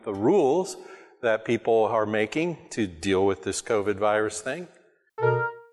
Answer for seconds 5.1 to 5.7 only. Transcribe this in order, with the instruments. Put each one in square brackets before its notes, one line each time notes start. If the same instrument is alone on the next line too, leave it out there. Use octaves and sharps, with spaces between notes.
[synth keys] A4
[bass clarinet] B2 [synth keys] A#4